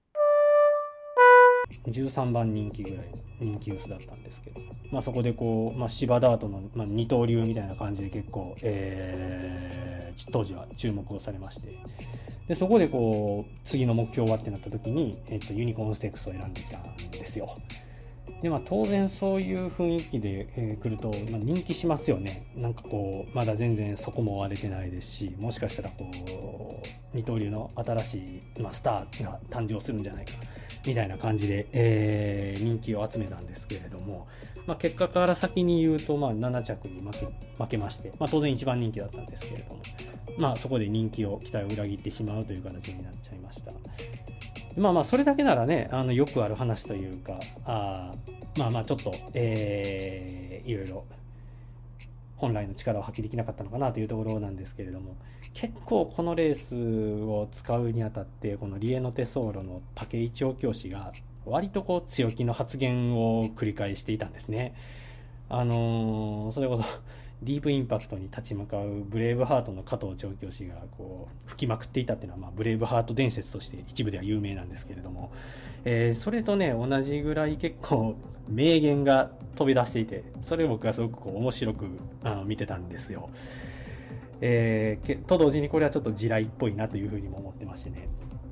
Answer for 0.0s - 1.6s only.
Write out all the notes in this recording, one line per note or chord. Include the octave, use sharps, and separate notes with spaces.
D5
B4